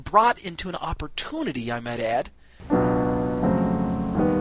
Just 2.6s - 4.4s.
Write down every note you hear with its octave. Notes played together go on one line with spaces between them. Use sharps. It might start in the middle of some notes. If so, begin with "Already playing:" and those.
C#2 B2 F#3 B3 D4
F2 C#3 F#3 A3 C4
D#2 D#3 G3 B3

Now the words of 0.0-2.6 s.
brought into an opportunity, I might add,